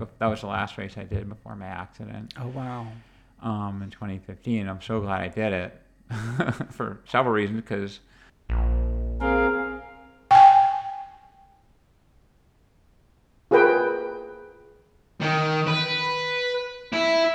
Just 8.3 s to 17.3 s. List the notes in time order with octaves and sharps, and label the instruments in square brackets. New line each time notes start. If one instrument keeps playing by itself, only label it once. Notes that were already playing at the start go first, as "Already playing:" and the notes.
[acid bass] A#1
[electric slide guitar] C4 [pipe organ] G#4 A#4 F5
[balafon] G5 G#5
[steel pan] F4 G#4 A#4 B4 G5
[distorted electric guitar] D#3
B4
E4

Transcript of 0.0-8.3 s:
Bef- that was the last race I did before my accident Oh wow. um, in 2015. I'm so glad I did it for several reasons because